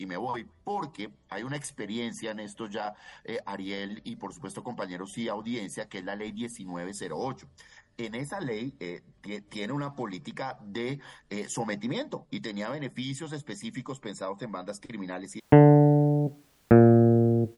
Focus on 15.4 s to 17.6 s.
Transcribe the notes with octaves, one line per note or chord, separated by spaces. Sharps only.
D3
A#2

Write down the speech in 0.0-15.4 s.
me voy, porque hay una experiencia en esto ya, eh, Ariel y por supuesto compañeros y audiencia, que es la ley 1908 en esa ley eh, tiene una política de eh, sometimiento y tenía beneficios específicos pensados en bandas criminales y